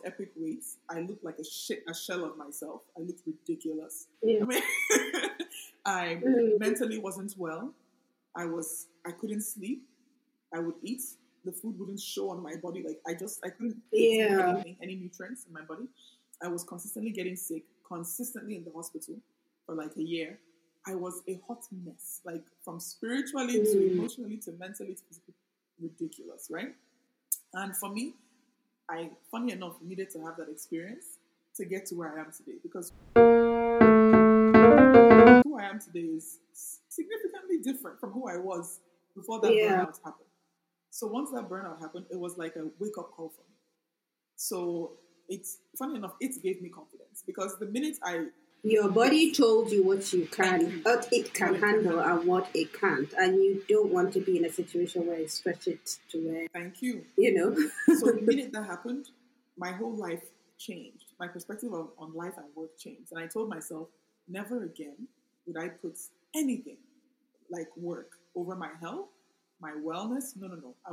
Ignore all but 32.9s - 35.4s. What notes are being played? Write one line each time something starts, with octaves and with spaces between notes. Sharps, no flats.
A#3
A3
A3
A3
A#3
D4
C4
A#3
A3
A#3
B3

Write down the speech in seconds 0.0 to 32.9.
epic weight. I looked like a shit, a shell of myself. I looked ridiculous. Yeah. I mean, I Mm. mentally wasn't well. I was I couldn't sleep. I would eat. The food wouldn't show on my body. Like I just I couldn't Yeah. anything, any nutrients in my body. I was consistently getting sick, consistently in the hospital for like a year. I was a hot mess, like from spiritually to Mm. emotionally to mentally to physically, ridiculous, right? And for me, I, funny enough, needed to have that experience to get to where I am today because